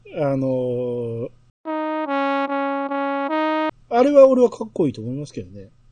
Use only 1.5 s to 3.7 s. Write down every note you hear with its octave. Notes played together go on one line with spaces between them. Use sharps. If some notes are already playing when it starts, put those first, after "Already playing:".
D#4
C#4
C#4
C#4
D#4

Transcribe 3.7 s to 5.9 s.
あれは俺はかっこいいと思いますけどね。